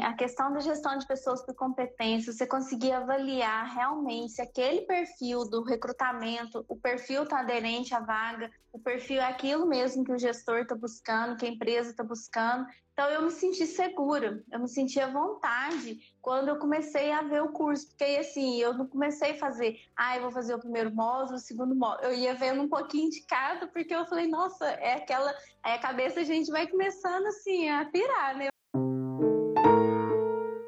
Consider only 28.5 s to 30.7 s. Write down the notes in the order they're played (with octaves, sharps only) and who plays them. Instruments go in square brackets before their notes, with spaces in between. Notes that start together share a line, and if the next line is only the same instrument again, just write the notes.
[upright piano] C3
D#3 A3
A5
A2 A#4 A#5
A3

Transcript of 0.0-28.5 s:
A questão da gestão de pessoas por competência, você conseguir avaliar realmente se aquele perfil do recrutamento, o perfil está aderente à vaga, o perfil é aquilo mesmo que o gestor está buscando, que a empresa está buscando. Então eu me senti segura, eu me senti à vontade quando eu comecei a ver o curso, porque assim, eu não comecei a fazer, ah, eu vou fazer o primeiro módulo, o segundo módulo. Eu ia vendo um pouquinho de cada, porque eu falei, nossa, é aquela. Aí a cabeça a gente vai começando assim a pirar, né?